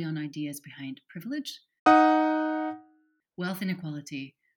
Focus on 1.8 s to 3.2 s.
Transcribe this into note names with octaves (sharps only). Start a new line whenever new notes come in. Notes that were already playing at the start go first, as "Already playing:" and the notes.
D#4 F#5 D#6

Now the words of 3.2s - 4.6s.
wealth inequality,